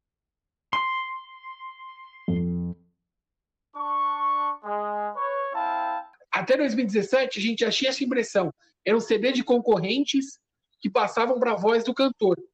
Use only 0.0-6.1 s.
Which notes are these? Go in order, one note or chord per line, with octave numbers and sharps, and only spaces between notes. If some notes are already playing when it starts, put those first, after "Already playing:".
C6
F2
D4 C#6
G#3
B4 C#5
C4 E4 F5 G5 A5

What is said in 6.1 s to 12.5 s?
Até 2017 a gente já tinha essa impressão. Era um CD de concorrentes que passavam para a voz do cantor.